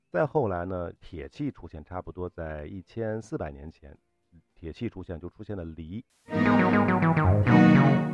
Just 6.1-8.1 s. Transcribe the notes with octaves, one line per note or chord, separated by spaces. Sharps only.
G#2 E3 B3 D#4 A#4
G#3
F#3
G#3
F#3
E3
D#3
F#2
G#2
B2 D#3 F#3 A#3 D#4 F#4
C#3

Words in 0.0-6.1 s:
再后来呢，铁器出现，差不多在一千四百年前，铁器出现就出现了犁。